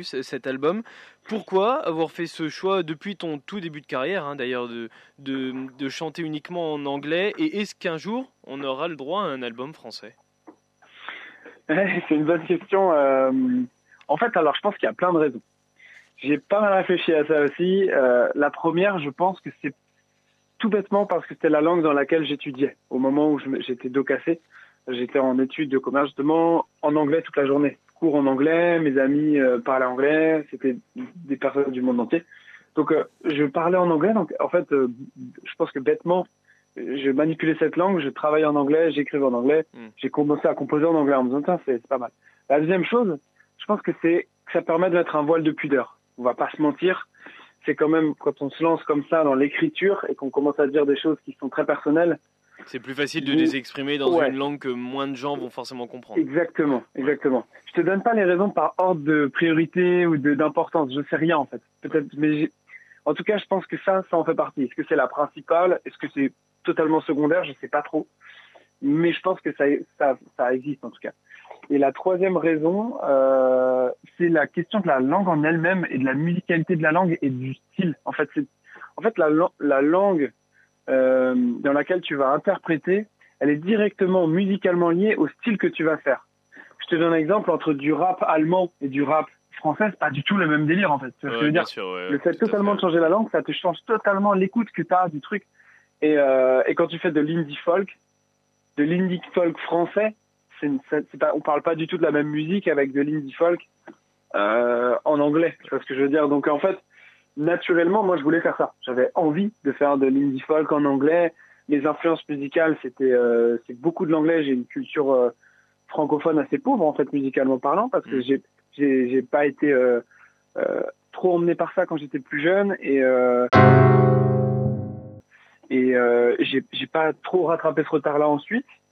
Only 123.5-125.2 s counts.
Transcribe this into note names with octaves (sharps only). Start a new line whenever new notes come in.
G#2 C3 F#4 C5 E5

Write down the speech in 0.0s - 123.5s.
cet album. Pourquoi avoir fait ce choix depuis ton tout début de carrière, hein, d'ailleurs, de, de, de, chanter uniquement en anglais? Et est-ce qu'un jour, on aura le droit à un album français? C'est une bonne question. Euh, en fait, alors, je pense qu'il y a plein de raisons. J'ai pas mal réfléchi à ça aussi. Euh, la première, je pense que c'est tout bêtement parce que c'était la langue dans laquelle j'étudiais. Au moment où j'étais dos cassé, j'étais en études de commerce justement en anglais toute la journée cours en anglais, mes amis euh, parlaient anglais, c'était des personnes du monde entier. Donc euh, je parlais en anglais, donc en fait, euh, je pense que bêtement, je manipulais cette langue, je travaillais en anglais, j'écrivais en anglais, hmm. j'ai commencé à composer en anglais en me disant c'est pas mal. La deuxième chose, je pense que c'est que ça permet de mettre un voile de pudeur. On va pas se mentir, c'est quand même quand on se lance comme ça dans l'écriture et qu'on commence à dire des choses qui sont très personnelles, c'est plus facile de les exprimer dans une langue que moins de gens vont forcément comprendre. Exactement, exactement. Je te donne pas les raisons par ordre de priorité ou d'importance. Je sais rien en fait. Peut-être, mais en tout cas, je pense que ça, ça en fait partie. Est-ce que c'est la principale? Est-ce que c'est totalement secondaire? Je sais pas trop. mais je pense que ça, ça, ça existe en tout cas. Et la troisième raison, euh, c'est la question de la langue en elle-même et de la musicalité de la langue et du style. En fait, c'est en fait la, la langue euh, dans laquelle tu vas interpréter, elle est directement musicalement liée au style que tu vas faire. Je te donne un exemple entre du rap allemand et du rap français, c'est pas du tout le même délire en fait. Tu veux dire Le fait totalement de changer la langue, ça te change totalement l'écoute que tu as du truc. Et, euh, et quand tu fais de l'indie folk, de l'indie folk français, c'est pas, on parle pas du tout de la même musique avec de l'indie folk euh, en anglais. Tu vois ce que je veux dire? Donc en fait, naturellement, moi je voulais faire ça. J'avais envie de faire de l'indie folk en anglais. Les influences musicales, c'était euh, c'est beaucoup de l'anglais. J'ai une culture euh, francophone assez pauvre en fait musicalement parlant parce que mm. j'ai j'ai pas été trop emmené par ça quand j'étais plus jeune et